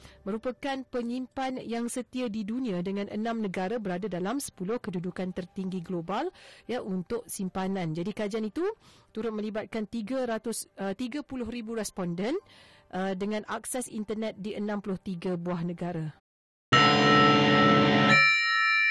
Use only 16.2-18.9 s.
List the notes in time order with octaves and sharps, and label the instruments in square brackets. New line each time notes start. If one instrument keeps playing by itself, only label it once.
[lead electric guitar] C#2 D3 [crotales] E6 A#6 F7
[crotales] A6 A#6 D7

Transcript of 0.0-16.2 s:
merupakan penyimpan yang setia di dunia dengan enam negara berada dalam 10 kedudukan tertinggi global ya untuk simpanan. Jadi kajian itu turut melibatkan 300 uh, 30,000 responden uh, dengan akses internet di 63 buah negara.